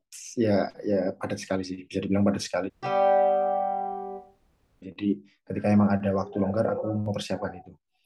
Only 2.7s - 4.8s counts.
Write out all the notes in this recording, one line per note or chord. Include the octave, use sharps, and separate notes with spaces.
G3 B3 G4